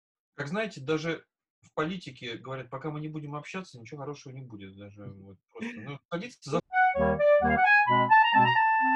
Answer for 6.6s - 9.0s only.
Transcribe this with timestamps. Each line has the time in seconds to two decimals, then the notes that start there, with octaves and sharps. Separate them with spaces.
6.73 F#5
6.95 D#2 D#3 G3 A#3 C#5
7.19 D5
7.41 D#2 D#3 G3 A#3 F#5
7.49 F5
7.56 F#5
7.65 G#5
7.87 B2 G#3 C4 B5
8.10 A5
8.24 A#5
8.33 B2 G#3 C4 A5
8.46 A#5
8.56 A5
8.79 C4